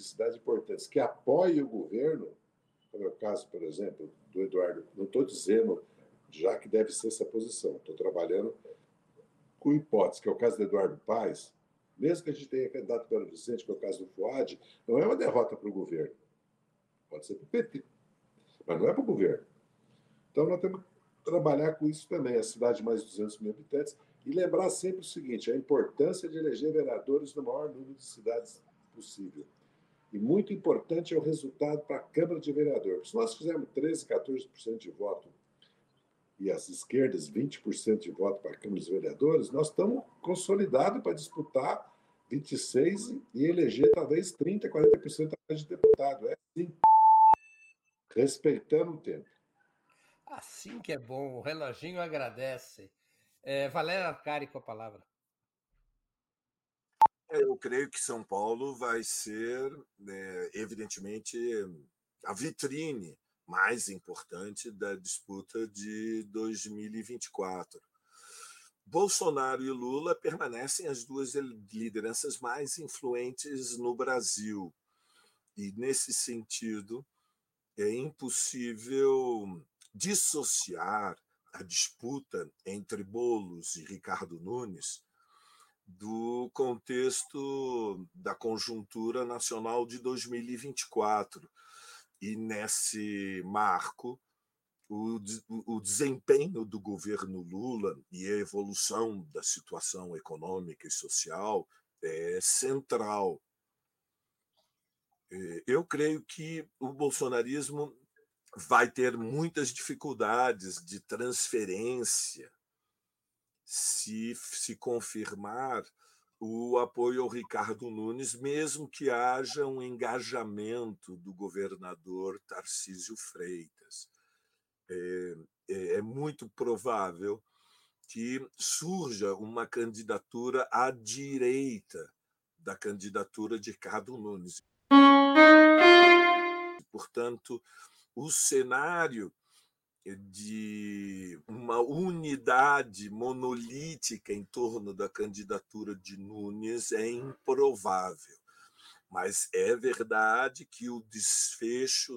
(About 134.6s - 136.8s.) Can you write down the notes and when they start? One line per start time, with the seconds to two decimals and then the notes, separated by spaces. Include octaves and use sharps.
134.91 C#4
135.36 D#4
135.79 F4